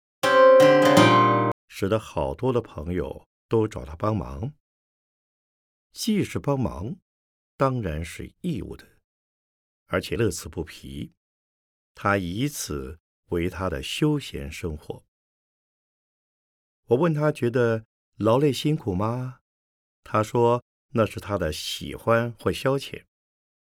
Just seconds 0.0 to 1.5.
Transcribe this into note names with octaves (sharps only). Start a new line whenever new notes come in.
C4 C#4 G4
D3 G4
C#3 G#3
A#2 G3 D#4 F4 G5